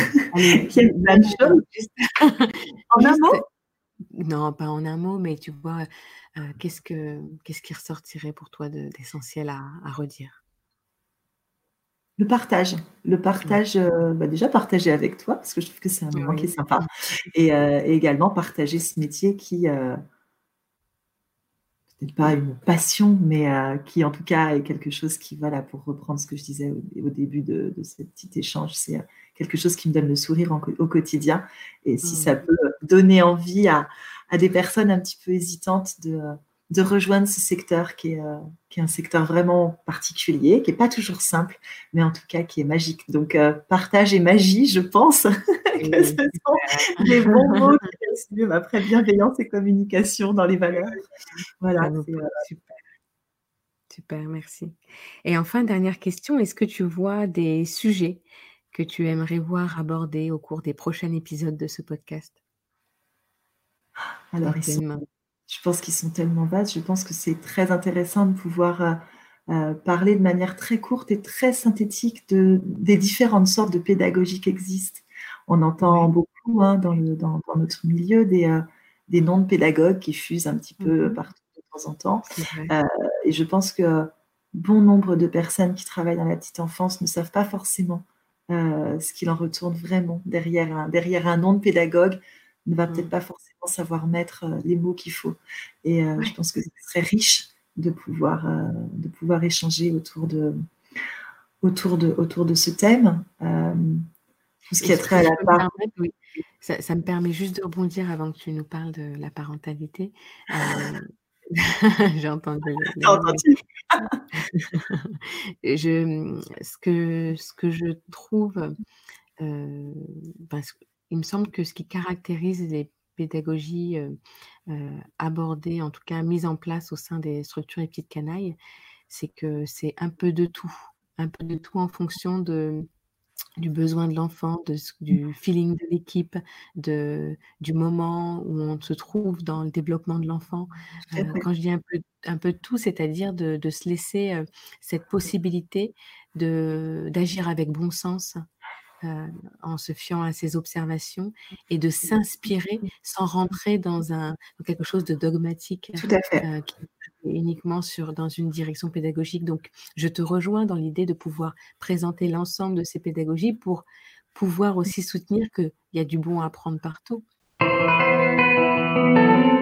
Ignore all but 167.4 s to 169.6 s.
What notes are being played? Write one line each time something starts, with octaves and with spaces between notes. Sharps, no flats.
E3 C5
E3
B4
B3 C5
B3
B3 B4
E3
E3
B3
F#3 A4
C4